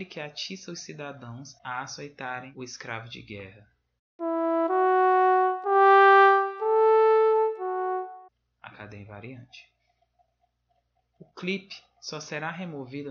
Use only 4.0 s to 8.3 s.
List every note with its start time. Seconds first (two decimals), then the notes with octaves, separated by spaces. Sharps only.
4.21 E4
4.69 F#4
5.66 G4
6.62 A4
7.60 F#4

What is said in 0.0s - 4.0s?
que atiça os cidadãos a açoitarem o escravo de guerra,